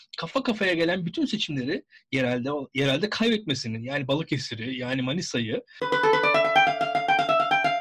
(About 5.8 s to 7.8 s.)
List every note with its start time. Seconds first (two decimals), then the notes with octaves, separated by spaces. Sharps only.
5.81 B4
5.92 B4
6.03 A4
6.13 B4
6.23 D5
6.34 E5
6.44 E5
6.56 G5
6.67 F5
6.81 F5
6.95 F5
7.08 G5
7.19 F5
7.29 E5
7.40 F5
7.51 G5
7.64 F5